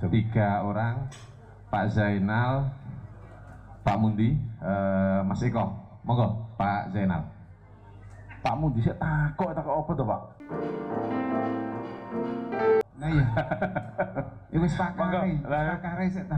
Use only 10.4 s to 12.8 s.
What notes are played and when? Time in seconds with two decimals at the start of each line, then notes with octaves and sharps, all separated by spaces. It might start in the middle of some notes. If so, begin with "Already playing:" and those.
Already playing: D4
10.49 E2 D3 G3 A#3 F4
10.90 A2 G3 A#3 C4
11.11 C4
11.30 A2 G3 A#3 C4 E4
11.71 C2 A#2 G3
12.11 C3 F3 A#3 C4 E4
12.52 A2 G3 A#3 E4 G4
12.59 A4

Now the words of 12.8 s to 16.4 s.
Nah iya. Ya wis pakare, Lah, pakare sik ta.